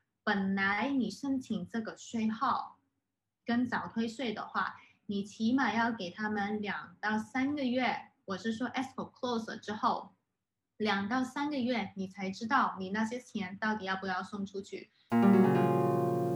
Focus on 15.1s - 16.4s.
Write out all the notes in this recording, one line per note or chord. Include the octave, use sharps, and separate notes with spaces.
A#2
G3
F#3
C#3
F3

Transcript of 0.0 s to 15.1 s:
本来你申请这个税号 跟早退税的话，你起码要给他们两到三个月，我是说 escrow close 之后，两到三个月你才知道你那些钱到底要不要送出去。